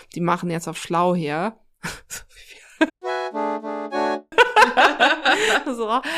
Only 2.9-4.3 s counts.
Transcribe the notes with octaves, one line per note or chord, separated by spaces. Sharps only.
F#4 B4 E5 G#5
A3 D4 G#4
A3 D4 G#4
A3 D4 F#4 C#5 G#5